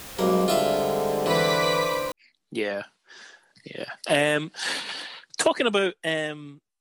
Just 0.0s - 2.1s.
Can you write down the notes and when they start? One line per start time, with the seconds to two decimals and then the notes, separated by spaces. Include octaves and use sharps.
0.19 B1 G3 G#3 A#3 C4
0.48 D3 F4 E5 B5
1.26 E3 B4 C5 D6 B6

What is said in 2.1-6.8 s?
Yeah, yeah. Um, talking about um,